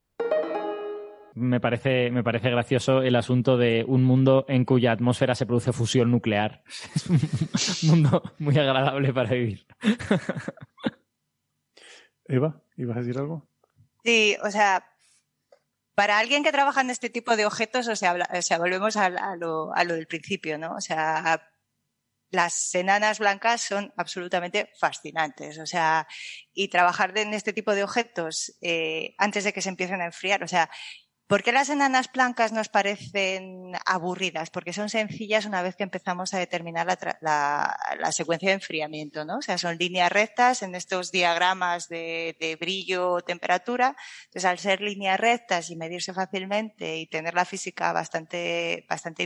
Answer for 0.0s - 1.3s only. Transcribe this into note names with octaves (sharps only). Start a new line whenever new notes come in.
A#4
D#5
E4
G#4